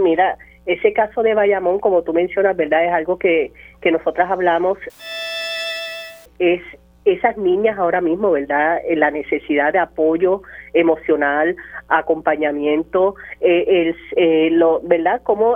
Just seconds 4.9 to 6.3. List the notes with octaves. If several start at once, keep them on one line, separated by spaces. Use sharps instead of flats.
E5 A6